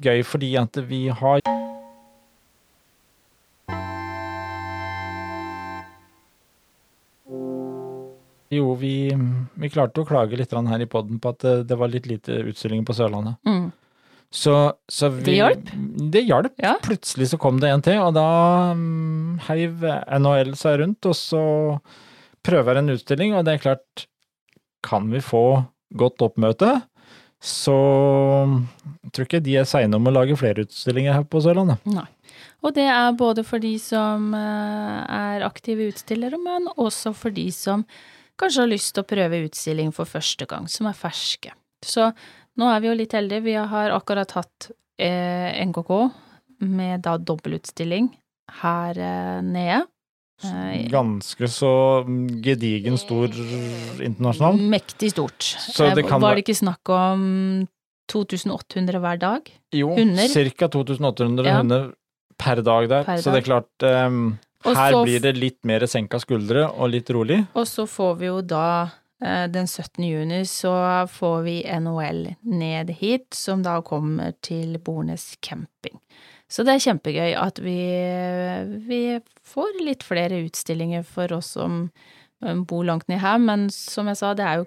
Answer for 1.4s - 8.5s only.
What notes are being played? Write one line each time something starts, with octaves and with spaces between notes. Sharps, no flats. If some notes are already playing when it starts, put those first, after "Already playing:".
A#3 C#5 G#5 A#5
F#2 E4 G5 A5 C6
C3 F3 C4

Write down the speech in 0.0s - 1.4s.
gøy, fordi at vi har